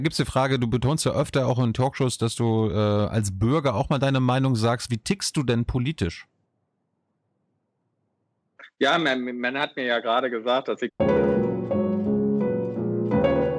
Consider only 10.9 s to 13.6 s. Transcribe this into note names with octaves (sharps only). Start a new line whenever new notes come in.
D#2 C#3 F3 G#3 C#5
B4
A#4
B4
A#2 F#3
G#2 F#3 C#5
C#2 C#3 G#3
F#3 B4
A#2
A#2 F3 G#3
D#2 C#3 F3 B4
C#5
B4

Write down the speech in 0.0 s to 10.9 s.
gibt's die Frage, du betonst ja öfter auch in Talkshows, dass du äh, als Bürger auch mal deine Meinung sagst. Wie tickst du denn politisch? Ja, man, man hat mir ja gerade gesagt, dass ich